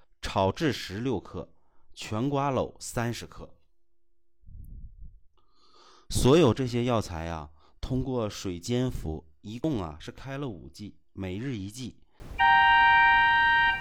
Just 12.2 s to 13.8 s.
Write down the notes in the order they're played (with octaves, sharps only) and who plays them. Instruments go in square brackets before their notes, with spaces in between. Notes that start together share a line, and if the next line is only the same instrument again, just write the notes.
[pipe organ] G5 A#5